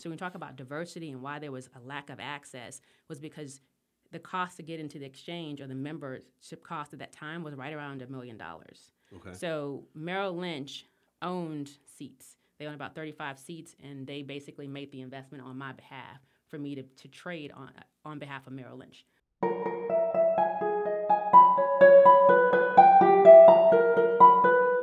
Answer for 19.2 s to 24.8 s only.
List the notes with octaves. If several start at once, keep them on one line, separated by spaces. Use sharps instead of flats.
A#4
A#4
E5
E5
G#5
G#4
D#5
G#5
B5
C#5
C#5
B5
B4
B4
G5
G4
E5
A#5
A#4
A#4
B5
B4